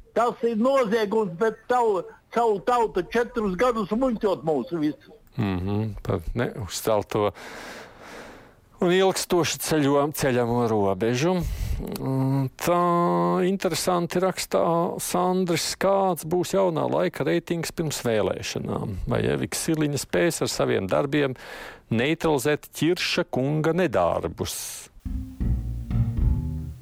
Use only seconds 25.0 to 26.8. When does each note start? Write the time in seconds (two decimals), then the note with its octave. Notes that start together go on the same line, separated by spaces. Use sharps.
25.06 C4
25.40 A#1
25.91 A#2
26.17 D#2 B2